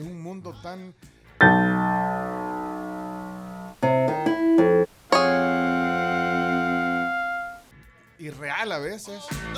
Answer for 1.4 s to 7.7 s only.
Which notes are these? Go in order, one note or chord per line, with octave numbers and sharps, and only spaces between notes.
B1 G6 A6
C3
D#3
E4
F2
F2 C4 G#4 C#5 F5 F#5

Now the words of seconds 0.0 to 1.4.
es un mundo tan